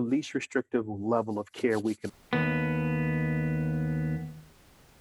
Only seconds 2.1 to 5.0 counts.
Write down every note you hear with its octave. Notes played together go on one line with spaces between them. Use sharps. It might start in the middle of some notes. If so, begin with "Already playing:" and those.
D#2 B3